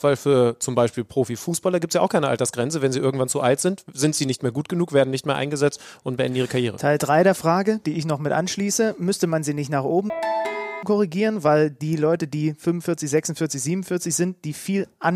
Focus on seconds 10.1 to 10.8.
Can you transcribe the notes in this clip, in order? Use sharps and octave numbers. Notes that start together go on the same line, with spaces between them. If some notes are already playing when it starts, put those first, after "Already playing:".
Already playing: E4
A5
G#4 B5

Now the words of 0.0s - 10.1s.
Weil für zum Beispiel Profifußballer gibt es ja auch keine Altersgrenze. Wenn sie irgendwann zu alt sind, sind sie nicht mehr gut genug, werden nicht mehr eingesetzt und beenden ihre Karriere. Teil 3 der Frage, die ich noch mit anschließe, müsste man sie nicht nach oben